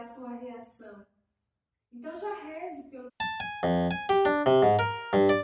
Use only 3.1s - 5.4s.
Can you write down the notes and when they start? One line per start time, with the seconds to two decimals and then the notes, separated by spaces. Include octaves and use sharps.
3.20 A5
3.40 G#5
3.63 F2
3.91 G#5
4.09 G4
4.25 D4
4.46 C3
4.62 G#2
4.79 A#4
5.13 G2
5.29 D5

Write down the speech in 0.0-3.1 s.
a sua reação? Então já reze pelo